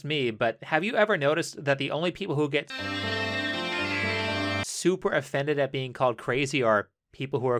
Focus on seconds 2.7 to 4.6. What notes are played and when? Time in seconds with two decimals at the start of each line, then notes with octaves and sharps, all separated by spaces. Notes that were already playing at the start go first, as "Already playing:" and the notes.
Already playing: C4
2.78 G2
3.03 A3
3.28 D4
3.53 F3 C4
3.72 F4
3.78 G2
3.85 D4
3.91 E4
4.03 A3
4.09 C4
4.28 G2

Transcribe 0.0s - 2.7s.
me, but have you ever noticed that the only people who get